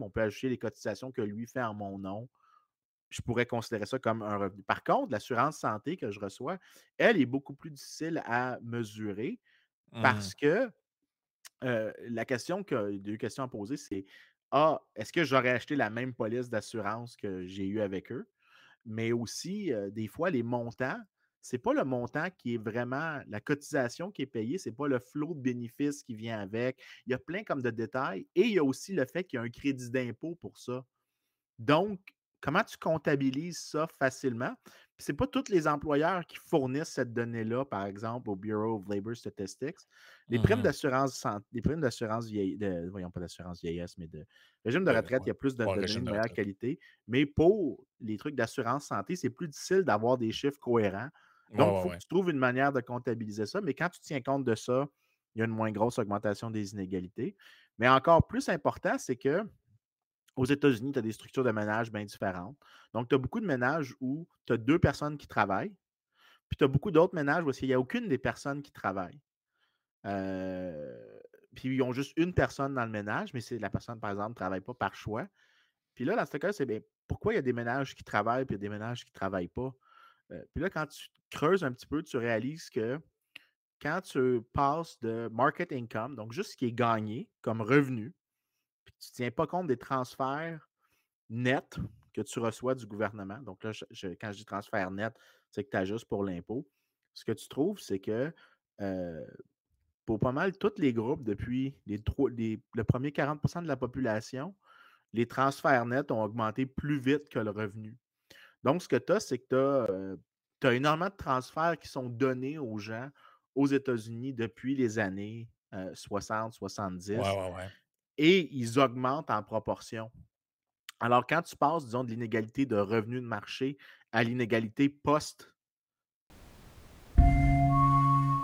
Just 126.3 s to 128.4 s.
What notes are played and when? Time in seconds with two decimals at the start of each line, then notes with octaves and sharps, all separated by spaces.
127.18 C#3 F5
127.69 C#6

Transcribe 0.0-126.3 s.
On peut ajouter les cotisations que lui fait en mon nom. Je pourrais considérer ça comme un revenu. Par contre, l'assurance santé que je reçois, elle est beaucoup plus difficile à mesurer Mmh. parce que euh, la question que, deux questions à poser, c'est Ah, est-ce que j'aurais acheté la même police d'assurance que j'ai eu avec eux? Mais aussi, euh, des fois, les montants, c'est pas le montant qui est vraiment la cotisation qui est payée, c'est pas le flot de bénéfices qui vient avec. Il y a plein comme de détails et il y a aussi le fait qu'il y a un crédit d'impôt pour ça. Donc, comment tu comptabilises ça facilement? Puis c'est pas tous les employeurs qui fournissent cette donnée-là, par exemple, au Bureau of Labor Statistics. Les primes Mhm. d'assurance santé, les primes d'assurance vieillesse, voyons pas d'assurance vieillesse, mais de régime de Ouais, retraite, il y a plus de, Ouais, données de de meilleure qualité. Mais pour les trucs d'assurance santé, c'est plus difficile d'avoir des chiffres cohérents. Donc, il ouais, faut ouais. que tu trouves une manière de comptabiliser ça. Mais quand tu tiens compte de ça, il y a une moins grosse augmentation des inégalités. Mais encore plus important, c'est que aux États-Unis, tu as des structures de ménage bien différentes. Donc, tu as beaucoup de ménages où tu as deux personnes qui travaillent, puis tu as beaucoup d'autres ménages où il n'y a aucune des personnes qui travaillent. Euh, puis ils ont juste une personne dans le ménage, mais c'est la personne, par exemple, ne travaille pas par choix. Puis là, dans ce cas, c'est bien, pourquoi il y a des ménages qui travaillent a des ménages qui ne travaillent pas? Euh, puis là, quand tu creuses un petit peu, tu réalises que quand tu passes de market income, donc juste ce qui est gagné comme revenu, puis tu ne tiens pas compte des transferts nets que tu reçois du gouvernement. Donc là, quand je dis transfert net, c'est que tu ajustes pour l'impôt. Ce que tu trouves, c'est que euh, pour pas mal tous les groupes, depuis les, trois- le premier 40% de la population, les transferts nets ont augmenté plus vite que le revenu. Donc, ce que tu as, c'est que tu as, énormément de transferts qui sont donnés aux gens aux États-Unis depuis les années 60-70 Ouais, ouais, ouais. et ils augmentent en proportion. Alors, quand tu passes, disons, de l'inégalité de revenus de marché à l'inégalité post-taxes